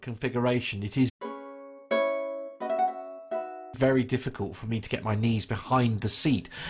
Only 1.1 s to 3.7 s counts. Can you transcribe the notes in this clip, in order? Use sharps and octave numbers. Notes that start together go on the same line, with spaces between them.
C#4 G#4 B4 C#5
C#4 E4 B4 C#5
C#4 F#4 B4 D#5
E5
F#5
E5
D#4 F#4 B4 E5